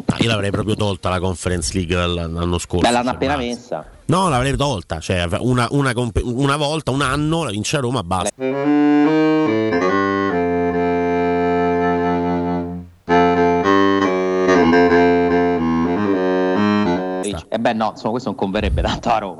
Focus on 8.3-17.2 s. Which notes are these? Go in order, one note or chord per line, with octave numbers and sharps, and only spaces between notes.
C3
C#3
D3
D#3
A2
F2
F#2
G2
F2
F2
F2
F2
G2
G2
F#2
F#2
F2
E2
F2
F2
F2
E2
F2
G#2
G2
F#2
G#2
F2
F#2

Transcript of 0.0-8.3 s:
Ah, io l'avrei proprio tolta la Conference League l'anno scorso. Beh, l'hanno appena messa. No, l'avrei tolta. Cioè, una, una una volta, un anno, la vince a Roma, basta.